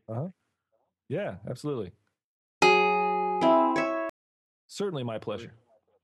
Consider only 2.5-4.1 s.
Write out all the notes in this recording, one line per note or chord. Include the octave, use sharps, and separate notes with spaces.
F#3 G#4
C4 E4
C#5 E5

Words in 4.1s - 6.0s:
Certainly my pleasure.